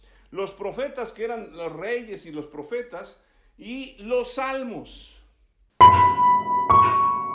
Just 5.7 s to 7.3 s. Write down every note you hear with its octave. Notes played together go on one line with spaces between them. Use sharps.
B5
C#6